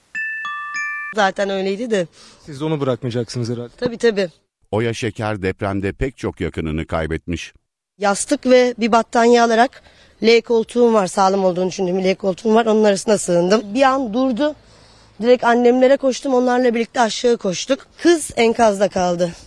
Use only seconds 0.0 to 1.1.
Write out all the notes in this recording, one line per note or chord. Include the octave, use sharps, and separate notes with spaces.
A6 E7
D6
A6 D7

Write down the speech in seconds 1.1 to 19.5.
Zaten öyleydi de. Siz de onu bırakmayacaksınız herhalde. Tabii tabii. Oya Şeker depremde pek çok yakınını kaybetmiş. Yastık ve bir battaniye alarak L koltuğum var sağlam olduğunu düşündüğüm L koltuğum var onun arasına sığındım. Bir an durdu. Direkt annemlere koştum onlarla birlikte aşağı koştuk. Kız enkazda kaldı.